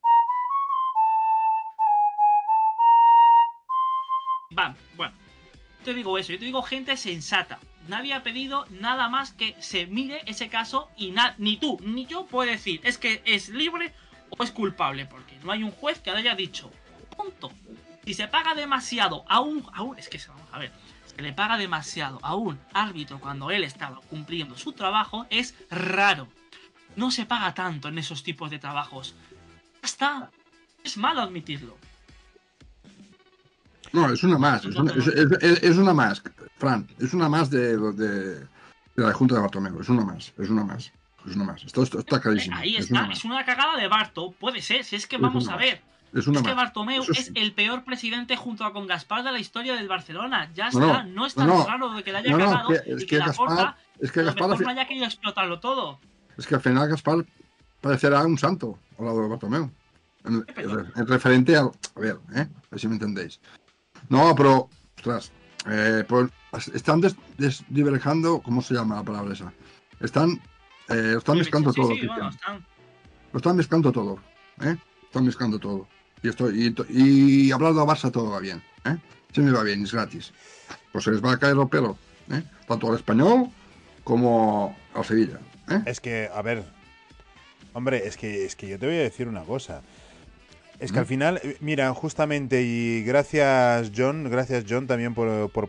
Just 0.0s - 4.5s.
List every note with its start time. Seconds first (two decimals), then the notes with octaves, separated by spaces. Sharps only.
0.04 A#5
0.28 B5
0.50 C#6
0.68 C#6
0.72 C6
0.95 A5
1.79 A5
1.87 G#5
2.18 G#5
2.47 A5
2.78 A#5
3.70 C6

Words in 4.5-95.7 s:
Va, bueno, te digo eso, yo te digo gente sensata. Nadie ha pedido nada más que se mire ese caso y na- ni tú ni yo puedo decir es que es libre o es culpable porque no hay un juez que haya dicho punto. Si se paga demasiado a un, a un- es que vamos a ver, se le paga demasiado a un árbitro cuando él estaba cumpliendo su trabajo es raro. No se paga tanto en esos tipos de trabajos. Está. Es malo admitirlo. No, es una más. Es una, es, es- es una más, Fran. Es una más de, de, de la Junta de Bartomeu. Es una más. Es una más. Es una más. Esto, esto está clarísimo. Ahí es está. una. Es una cagada de Barto. Puede ser. Si es que vamos a ver. Es una es que. Bartomeu es el peor presidente junto con Gaspar de la historia del Barcelona. Ya está. no, No, es tan no, raro de que le haya cagado es que- es y que que, la Gaspar- porta es que a Gaspar mejor no haya querido explotarlo todo. Es que al final Gaspar parecerá un santo al lado de Bartomeu. En, en referente al. A ver, ¿eh? a ver si me entendéis. No, pero, ostras, eh, pues, están des, ¿cómo se llama la palabra esa? Están, eh, están mezclando todo. Sí, bueno, están... Lo están mezclando todo, ¿eh? Están mezclando todo. Y, esto, y, y hablar de Barça todo va bien, ¿eh? Se me va bien, es gratis. Pues se les va a caer el pelo, ¿eh? Tanto al español como al Sevilla. ¿eh? Es que, a ver, hombre, es que, es que yo te voy a decir una cosa. Es que al final, eh, mira, justamente, y gracias John, gracias John también por, por,